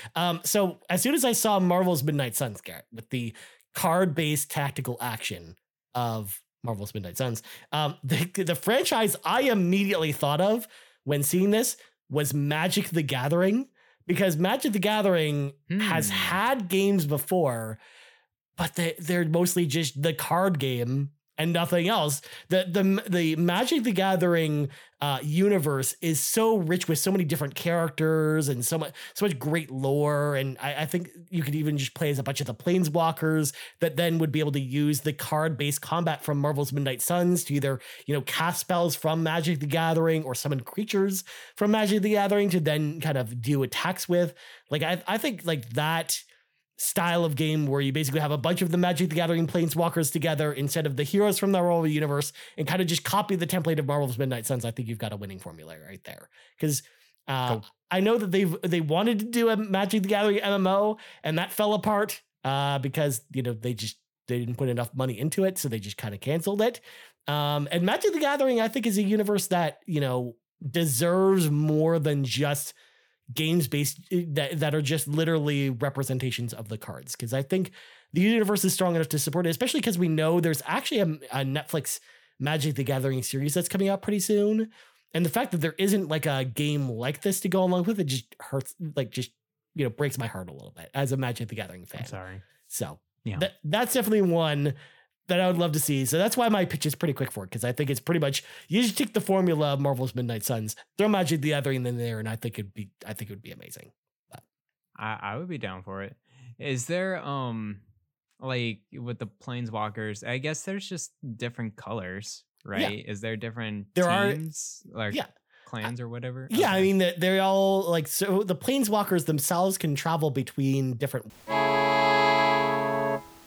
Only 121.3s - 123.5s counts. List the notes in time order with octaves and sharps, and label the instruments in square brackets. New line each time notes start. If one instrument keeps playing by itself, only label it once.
[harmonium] C#3 A3 C#5 [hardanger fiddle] E4 G#4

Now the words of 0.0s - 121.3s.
Um, so as soon as I saw Marvel's Midnight Suns, Garrett, with the card based tactical action of Marvel's Midnight Suns, um, the the franchise I immediately thought of when seeing this was Magic the Gathering because Magic the Gathering has Hmm. had games before, but they, they're mostly just the card game and nothing else. The the the Magic the Gathering uh, universe is so rich with so many different characters and so much so much great lore. And I, I think you could even just play as a bunch of the planeswalkers that then would be able to use the card based combat from Marvel's Midnight Suns to either you know cast spells from Magic the Gathering or summon creatures from Magic the Gathering to then kind of do attacks with. Like I I think like that style of game where you basically have a bunch of the Magic the Gathering planeswalkers together instead of the heroes from the Marvel universe and kind of just copy the template of Marvel's Midnight Suns, I think you've got a winning formula right there. Because Uh, Cool. I know that they've they wanted to do a Magic the Gathering MMO, and that fell apart uh, because you know they just they didn't put enough money into it, so they just kind of canceled it. Um, and Magic the Gathering, I think, is a universe that you know deserves more than just games based eh, that that are just literally representations of the cards. Because I think the universe is strong enough to support it, especially because we know there's actually a, a Netflix Magic the Gathering series that's coming out pretty soon. And the fact that there isn't like a game like this to go along with it just hurts, like just you know breaks my heart a little bit as a Magic the Gathering fan. I'm sorry. So Yeah. that, that's definitely one that I would love to see. So that's why my pitch is pretty quick for it because I think it's pretty much you just take the formula of Marvel's Midnight Suns, throw Magic the Gathering in there, and I think it'd be I think it would be amazing. I, I would be down for it. Is there um like with the planeswalkers? I guess there's just different colors, right? Is there different There are- teams like Yeah. Clans or whatever? Yeah, I mean that they're all like so the planeswalkers themselves can travel between different